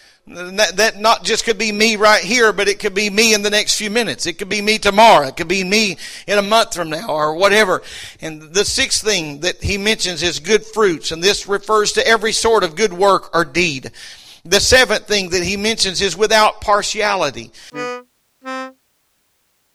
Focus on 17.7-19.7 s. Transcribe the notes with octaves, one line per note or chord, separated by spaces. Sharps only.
D3 B3
C4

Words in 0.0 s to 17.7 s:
That, that not just could be me right here, but it could be me in the next few minutes. It could be me tomorrow. It could be me in a month from now or whatever. And the sixth thing that he mentions is good fruits. And this refers to every sort of good work or deed. The seventh thing that he mentions is without partiality.